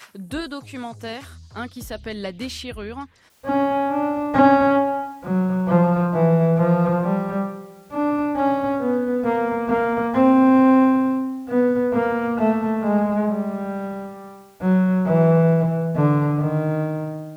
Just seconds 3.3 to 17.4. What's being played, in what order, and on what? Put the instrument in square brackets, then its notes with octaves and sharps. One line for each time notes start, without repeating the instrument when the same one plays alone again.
[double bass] C#4
D4
C#4
F#3
F3
E3
F3
G3
D4
C#4
B3
A#3
A#3
C4
B3
A#3
A3
G#3
G3
F#3
E3
D3
D#3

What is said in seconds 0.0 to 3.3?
deux documentaires, un qui s'appelle La déchirure